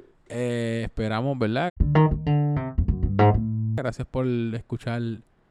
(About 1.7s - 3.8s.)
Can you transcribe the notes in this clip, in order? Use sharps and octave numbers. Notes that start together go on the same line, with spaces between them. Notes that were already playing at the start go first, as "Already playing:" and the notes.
D3
D#3
D#3
D3
C3
F2
F#2
G2
G#2
A2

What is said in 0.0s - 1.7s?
Eh, esperamos, ¿verdad?